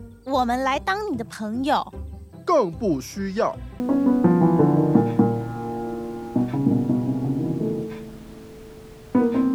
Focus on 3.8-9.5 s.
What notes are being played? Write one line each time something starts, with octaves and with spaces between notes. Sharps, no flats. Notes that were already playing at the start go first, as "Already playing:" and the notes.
Already playing: B3
C#4
B3
F3
E3
D3
D#3
A#2
A#2
B2
C#3
A#2
B2
B2
C3
C#3
D#3
E3
A3
B3
A#3
C4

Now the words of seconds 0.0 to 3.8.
我们来当你的朋友，更不需要。